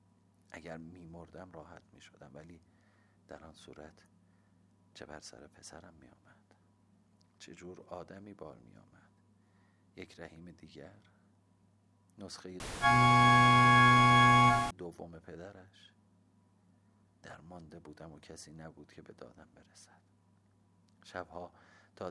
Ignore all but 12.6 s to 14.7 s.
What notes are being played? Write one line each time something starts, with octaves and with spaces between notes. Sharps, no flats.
B2 F5 G#5 C#6 G#6